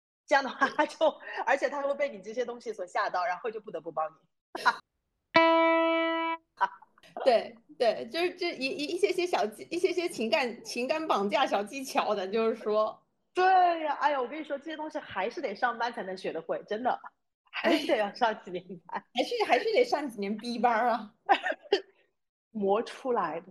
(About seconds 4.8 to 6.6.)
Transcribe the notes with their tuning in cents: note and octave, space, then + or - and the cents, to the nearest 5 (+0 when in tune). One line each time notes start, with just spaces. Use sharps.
E4 -5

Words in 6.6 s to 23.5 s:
对对，就是这一一一些些小技，一些些情感情感绑架小技巧的，就是说，对呀，哎呀，我跟你说，这些东西还是得上班才能学得会，真的。还是得要上几年班，还是还是得上几年 B 班啊，磨出来的。